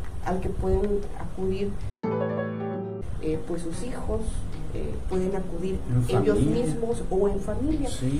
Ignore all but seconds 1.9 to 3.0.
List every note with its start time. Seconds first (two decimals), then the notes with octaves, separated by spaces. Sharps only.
2.03 A2 E3 G3 A4
2.11 B4
2.20 C#5
2.29 D5
2.37 C#5
2.60 G4
2.70 A2 F#3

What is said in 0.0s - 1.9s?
al que pueden acudir